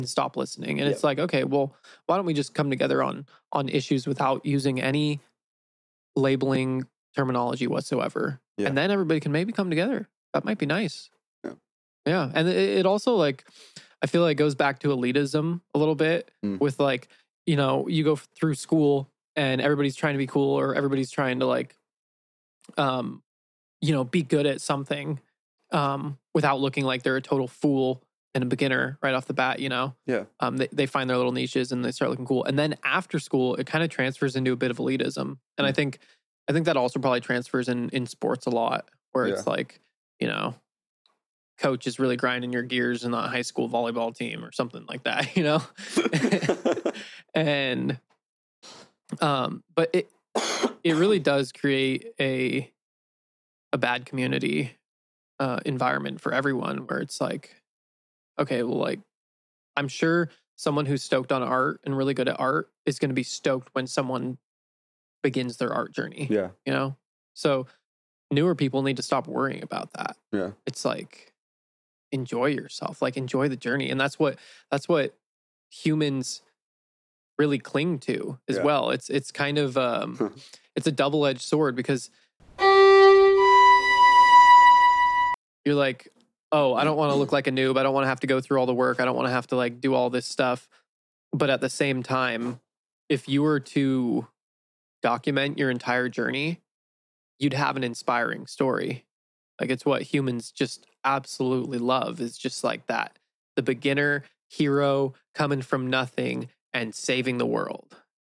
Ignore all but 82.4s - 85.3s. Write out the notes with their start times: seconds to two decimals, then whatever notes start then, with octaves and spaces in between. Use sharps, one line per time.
82.59 G4
83.39 B5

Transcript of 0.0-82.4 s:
and stop listening. And it's like, "Okay, well, why don't we just come together on on issues without using any labeling terminology whatsoever?" Yeah. And then everybody can maybe come together. That might be nice. Yeah. Yeah, and it, it also like I feel like it goes back to elitism a little bit Mm. with like, you know, you go through school and everybody's trying to be cool or everybody's trying to like um you know, be good at something um without looking like they're a total fool and a beginner right off the bat, you know. Yeah. Um they, they find their little niches and they start looking cool. And then after school, it kind of transfers into a bit of elitism. And I Mm. think I think that also probably transfers in in sports a lot where it's like, you know, coach is really grinding your gears in the high school volleyball team or something like that, you know? and um but it it really does create a a bad community uh environment for everyone where it's like okay well like i'm sure someone who's stoked on art and really good at art is going to be stoked when someone begins their art journey yeah, you know so newer people need to stop worrying about that Yeah. it's like enjoy yourself like enjoy the journey and that's what that's what humans really cling to as Yeah. well it's it's kind of um it's a double-edged sword because